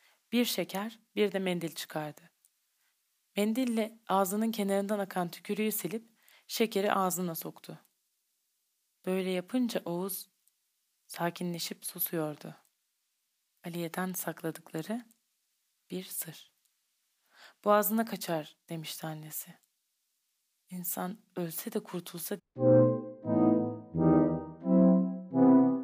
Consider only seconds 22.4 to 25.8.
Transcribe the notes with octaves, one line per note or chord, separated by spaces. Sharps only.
B2 A3 D#4 G4 C5
A2 E3 B3 D#4
E2 D#3 G3 D#4
F#3 C4 E4
C3 E3 B3